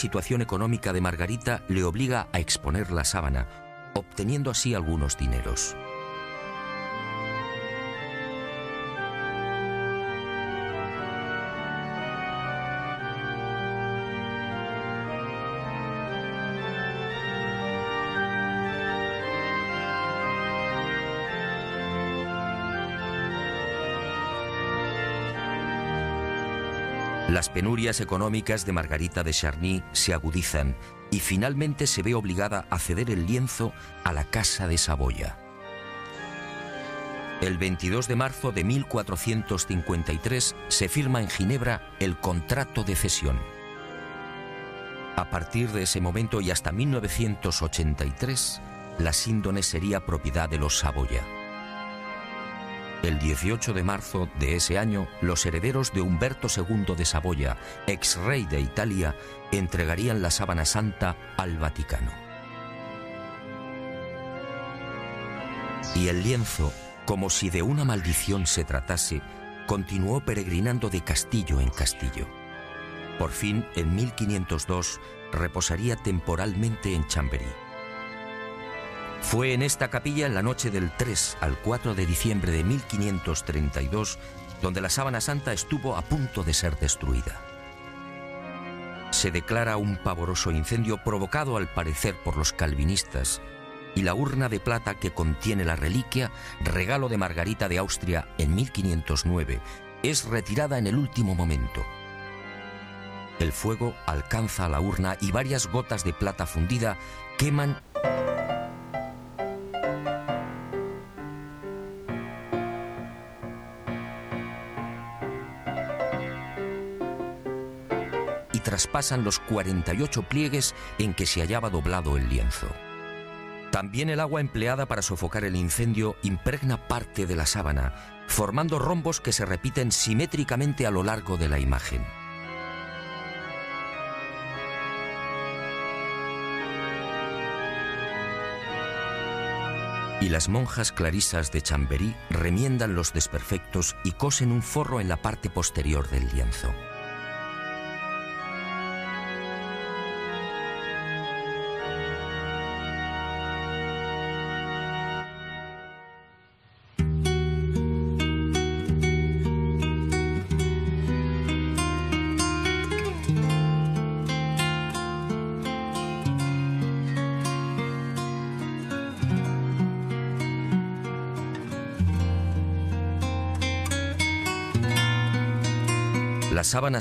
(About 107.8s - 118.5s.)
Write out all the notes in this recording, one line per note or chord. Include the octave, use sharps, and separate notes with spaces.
D5
E1 C5 E5
C5
D5
E5
E1 D5 F5
E1 E5 G5
G3 E5 G5
F5
D3 C5 E5
D5 F5
E1 D5 F5
G3 G4
D3
G3
A#1
A#1 F4
A#1
A#1
A#1
A#1
A#2
C2 G4
C2 F5
E5
D5
C5 E5
C2
G3
C3 F4
F4
C3 G4
C2 F4 A4
G4 A#4
D5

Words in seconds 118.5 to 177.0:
y traspasan los 48 pliegues en que se hallaba doblado el lienzo. También el agua empleada para sofocar el incendio impregna parte de la sábana, formando rombos que se repiten simétricamente a lo largo de la imagen. Y las monjas clarisas de Chamberí remiendan los desperfectos y cosen un forro en la parte posterior del lienzo. Sábana